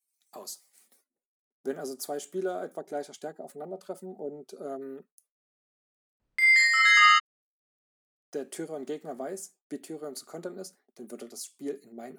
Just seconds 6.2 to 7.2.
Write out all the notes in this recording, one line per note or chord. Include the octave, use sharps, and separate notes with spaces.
C7
A#6
E6
G#6
D#6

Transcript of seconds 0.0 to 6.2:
aus. Wenn also zwei Spieler etwa gleicher Stärke aufeinandertreffen und ähm,